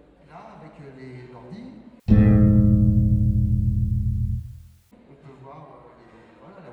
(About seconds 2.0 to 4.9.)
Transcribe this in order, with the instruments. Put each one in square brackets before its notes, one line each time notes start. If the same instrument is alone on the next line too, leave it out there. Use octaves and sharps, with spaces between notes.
[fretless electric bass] E1 A#1 G#2 A3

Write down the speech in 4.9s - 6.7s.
on peut voir les- voilà, la.